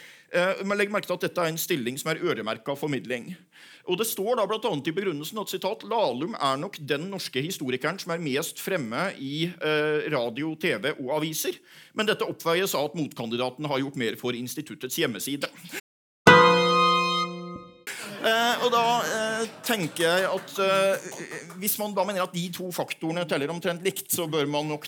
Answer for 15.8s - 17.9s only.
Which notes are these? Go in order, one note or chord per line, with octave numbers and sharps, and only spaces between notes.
F3 B4 C6 D#6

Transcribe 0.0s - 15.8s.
Eh, men legg merke til at dette er en stilling som er øremerka formidling. Og Det står da annet i begrunnelsen at sitat, Lahlum er nok den norske historikeren som er mest fremme i eh, radio, TV og aviser. Men dette oppveies av at motkandidaten har gjort mer for instituttets hjemmeside.